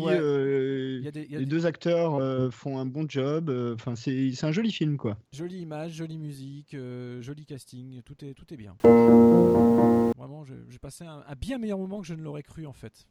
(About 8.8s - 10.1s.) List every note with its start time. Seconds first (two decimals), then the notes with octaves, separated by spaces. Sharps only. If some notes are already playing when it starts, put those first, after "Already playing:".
8.84 A#2 A#4
9.08 A#2
9.31 F3
9.55 A#2
9.78 A#2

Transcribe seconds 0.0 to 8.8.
les deux acteurs font un bon job. Enfin, c'est, c'est un joli film, quoi. Jolie image, jolie musique, joli casting. Tout est, tout est bien.